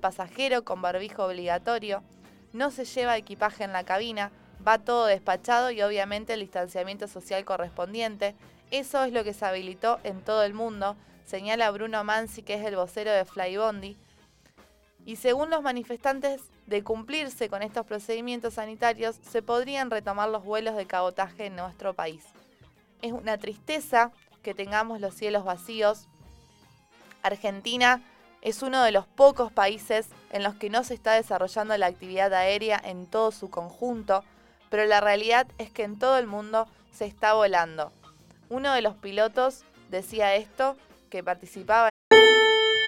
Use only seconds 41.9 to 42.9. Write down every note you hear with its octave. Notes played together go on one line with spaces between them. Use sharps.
A4 A6 C#7 G7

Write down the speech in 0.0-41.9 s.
pasajero con barbijo obligatorio, no se lleva equipaje en la cabina, va todo despachado y obviamente el distanciamiento social correspondiente. Eso es lo que se habilitó en todo el mundo, señala Bruno Mansi, que es el vocero de Flybondi. Y según los manifestantes, de cumplirse con estos procedimientos sanitarios, se podrían retomar los vuelos de cabotaje en nuestro país. Es una tristeza que tengamos los cielos vacíos. Argentina es uno de los pocos países en los que no se está desarrollando la actividad aérea en todo su conjunto, pero la realidad es que en todo el mundo se está volando. Uno de los pilotos decía esto que participaba